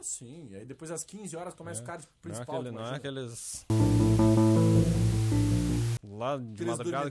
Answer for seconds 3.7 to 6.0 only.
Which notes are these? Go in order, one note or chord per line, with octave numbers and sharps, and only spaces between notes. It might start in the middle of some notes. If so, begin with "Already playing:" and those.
Already playing: A2
A#1 D4
A2
A2
A2
E3 E4
A#1
A2
A2
A#1 D4
A#1
A#2